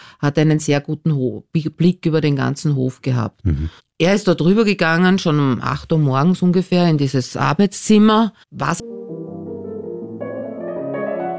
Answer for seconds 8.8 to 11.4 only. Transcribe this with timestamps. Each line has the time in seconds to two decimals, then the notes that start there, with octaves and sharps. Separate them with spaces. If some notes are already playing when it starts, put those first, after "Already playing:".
Already playing: A#3
8.90 G3
9.09 E3
9.27 G2
9.45 B3 G#4 A#4
9.64 G#3 A4
9.83 F3 G#4 A#4
10.02 A2
10.20 C4 B4 C#5
10.32 C5 D5
10.39 A3
10.45 E5
10.52 D#5
10.57 F3 D5
10.67 C#5 D#5
10.76 C#3
10.94 G#3 C#5 D#5
11.06 D5 E5
11.13 F3
11.20 E5 F#5